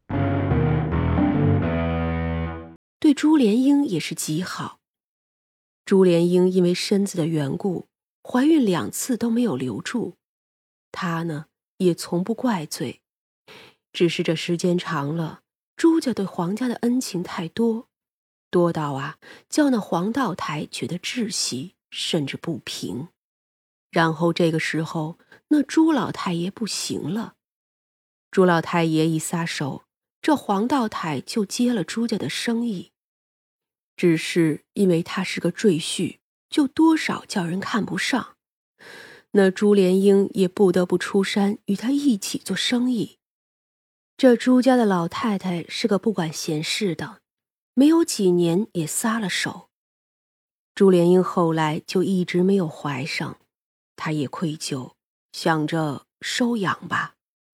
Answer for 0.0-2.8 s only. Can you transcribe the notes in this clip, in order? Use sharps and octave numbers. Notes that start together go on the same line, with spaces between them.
G1 C#3
D#2 B2 D#3 B3
E1 E2
A#1 G3 C4 D4
F#1 G2 D3 A#3
E2